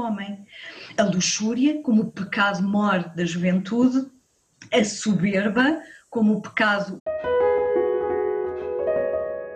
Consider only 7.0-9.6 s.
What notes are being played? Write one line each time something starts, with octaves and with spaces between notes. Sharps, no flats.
D#5
B4
G#4
G#4
F#4
G#4
F#4
G#4
B4
C#5
D#5
C#5
D#5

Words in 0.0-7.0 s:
homem. A luxúria, como o pecado mor da juventude, a soberba, como o pecado